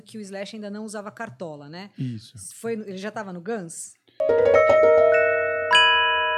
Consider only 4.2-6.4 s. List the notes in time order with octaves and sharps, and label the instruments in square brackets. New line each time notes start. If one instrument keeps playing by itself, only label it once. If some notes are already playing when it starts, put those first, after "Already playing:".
Already playing: [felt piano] C#5 D#5
A#4
B4
C#5
[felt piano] D#5 [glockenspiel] E6 A#6 C#7
[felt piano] D#5
A#4
E5
[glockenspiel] F#6 A#6 C#7 E7
B5 E6 G#6 D#7 F#7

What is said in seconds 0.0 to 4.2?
que o Slash ainda não usava cartola, né? Isso. Foi, ele já tava no Guns?